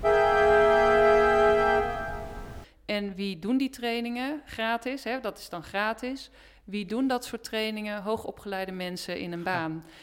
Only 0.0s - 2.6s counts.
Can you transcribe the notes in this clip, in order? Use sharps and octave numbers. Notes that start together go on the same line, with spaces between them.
A#3 G#4 E5 G5 G6